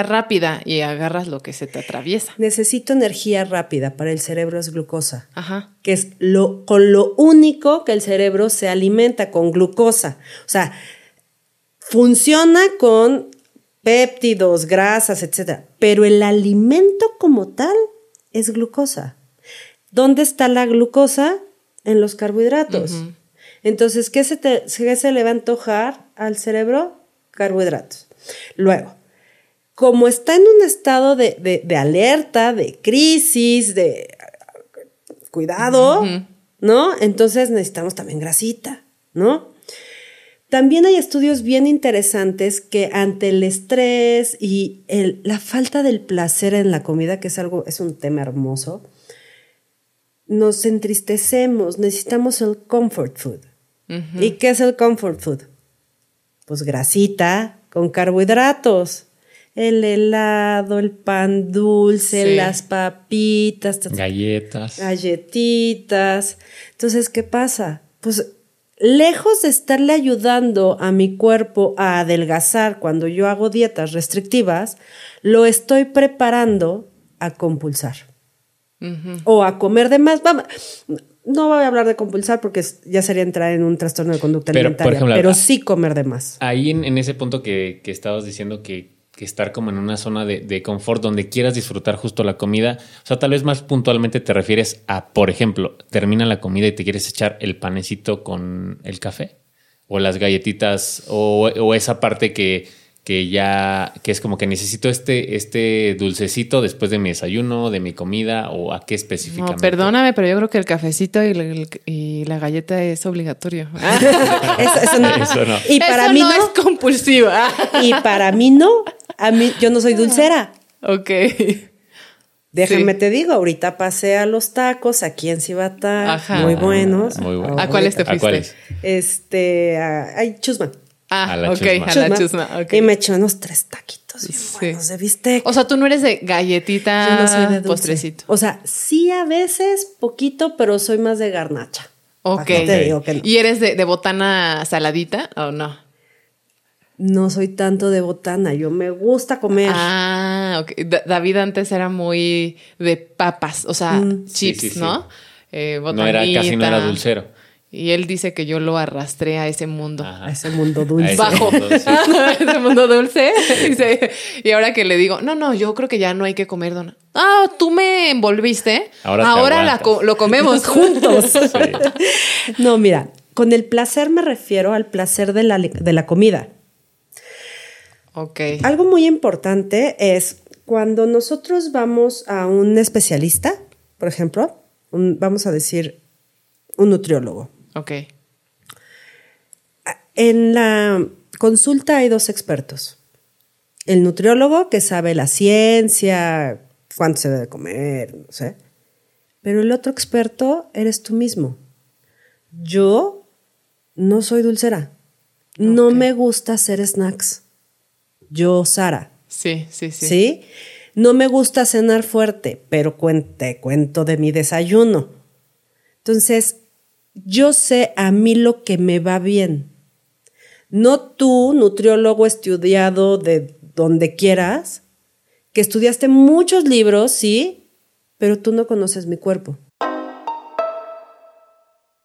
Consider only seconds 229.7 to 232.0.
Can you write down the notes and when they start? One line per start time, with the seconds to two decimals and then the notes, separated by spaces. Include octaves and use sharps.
229.81 C4 D#4 F#4
230.27 A#5
230.59 E5